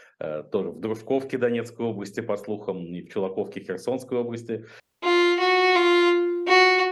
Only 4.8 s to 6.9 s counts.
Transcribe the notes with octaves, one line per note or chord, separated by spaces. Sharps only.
F4
F#4
F4
F#4